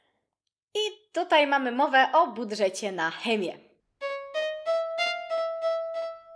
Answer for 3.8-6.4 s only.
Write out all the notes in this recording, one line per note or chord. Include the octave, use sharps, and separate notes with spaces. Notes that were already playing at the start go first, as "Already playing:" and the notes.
C#5
D#5
E5
F5
E5
E5
E5